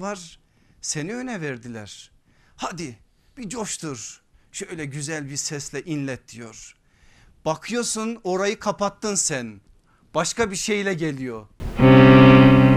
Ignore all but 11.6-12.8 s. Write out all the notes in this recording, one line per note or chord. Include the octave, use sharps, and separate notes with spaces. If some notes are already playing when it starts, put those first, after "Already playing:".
C3 G3 C#4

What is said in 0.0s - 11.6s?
var seni öne verdiler. Hadi bir coştur şöyle güzel bir sesle inlet diyor. Bakıyorsun orayı kapattın sen başka bir şeyle geliyor.